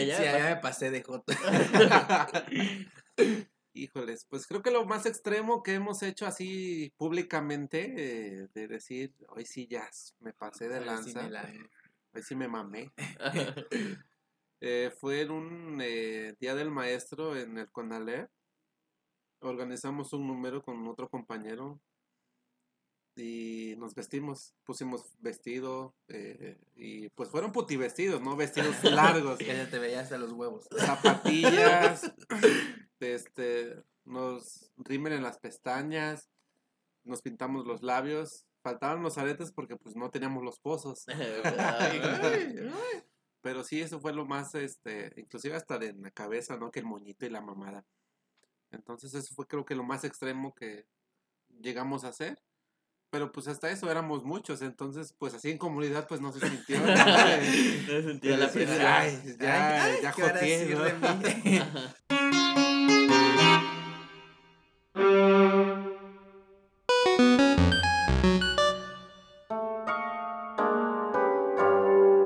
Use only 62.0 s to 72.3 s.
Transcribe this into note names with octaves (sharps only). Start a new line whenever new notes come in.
C#4
F4
C#4
G#4
B2 G4
E3 D#4 G4
G3
B4
F#4
B3
C#4
F2
G6
G#5
C2
F#3
F#6
D5
A3
D#5 F5 C#6
G#3 A#3 D4
C#4 G4 B4
G2 G3 F4 C#5